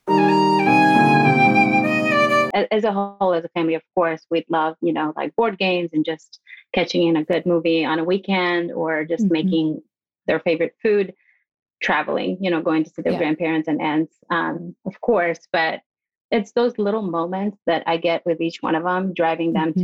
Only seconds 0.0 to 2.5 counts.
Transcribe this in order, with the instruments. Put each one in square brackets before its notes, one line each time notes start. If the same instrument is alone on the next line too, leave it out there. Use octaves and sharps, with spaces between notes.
[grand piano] D#3 G3 [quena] A#5
[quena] G#5
A#5
G5
[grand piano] C3 D#3 [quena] G#5
[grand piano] A#2 D3
[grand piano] C3 [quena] G5
[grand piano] A#2
G#2 C3
[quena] D#5
D5
D5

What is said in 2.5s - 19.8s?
As, as, a whole, as a family, of course, we'd love you know like board games and just catching in a good movie on a weekend, or just mm-hmm. making their favorite food, traveling, you know, going to see their yeah. grandparents and aunts, um, of course. But it's those little moments that I get with each one of them, driving them mm-hmm.